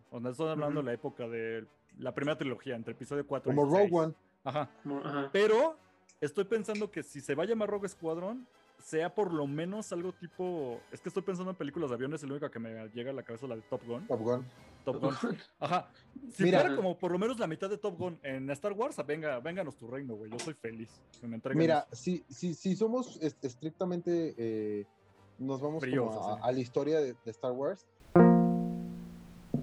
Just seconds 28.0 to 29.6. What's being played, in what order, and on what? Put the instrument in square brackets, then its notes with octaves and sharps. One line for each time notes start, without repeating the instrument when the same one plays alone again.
[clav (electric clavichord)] F3 A#3